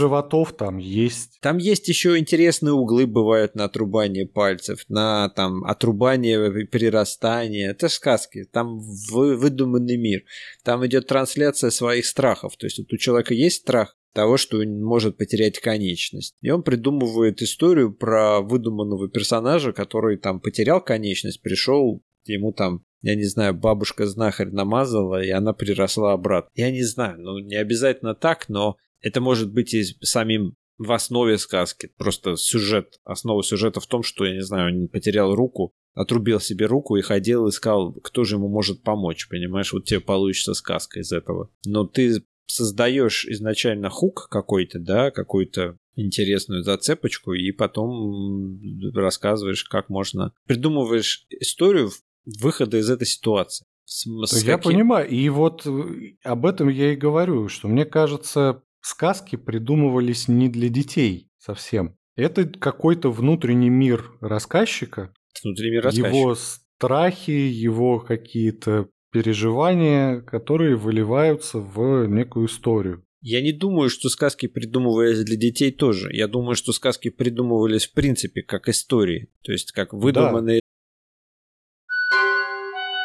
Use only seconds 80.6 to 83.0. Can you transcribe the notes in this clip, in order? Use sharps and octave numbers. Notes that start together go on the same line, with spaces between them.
F#6
G4 C#5 C6
F#5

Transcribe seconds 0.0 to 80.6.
животов там есть. Там есть еще интересные углы бывают на отрубание пальцев, на там отрубание перерастание. Это сказки, там выдуманный мир. Там идет трансляция своих страхов. То есть вот у человека есть страх, того, что может потерять конечность. И он придумывает историю про выдуманного персонажа, который там потерял конечность, пришел, ему там я не знаю, бабушка знахарь намазала, и она приросла обратно. Я не знаю, ну не обязательно так, но это может быть и самим в основе сказки. Просто сюжет, основа сюжета в том, что, я не знаю, он потерял руку, отрубил себе руку и ходил, искал, кто же ему может помочь, понимаешь? Вот тебе получится сказка из этого. Но ты создаешь изначально хук какой-то, да, какую-то интересную зацепочку, и потом рассказываешь, как можно... Придумываешь историю выхода из этой ситуации. С, с я каким... понимаю, и вот э, об этом я и говорю, что мне кажется, сказки придумывались не для детей совсем. Это какой-то внутренний мир рассказчика, внутренний мир рассказчика. его страхи, его какие-то переживания, которые выливаются в некую историю. Я не думаю, что сказки придумывались для детей тоже. Я думаю, что сказки придумывались в принципе как истории, то есть как выдуманные да.